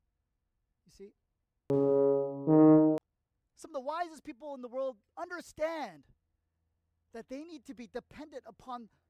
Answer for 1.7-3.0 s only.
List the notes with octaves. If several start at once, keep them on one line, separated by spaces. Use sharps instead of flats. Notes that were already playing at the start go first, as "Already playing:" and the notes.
Already playing: C#3
D#3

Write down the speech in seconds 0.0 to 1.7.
You see?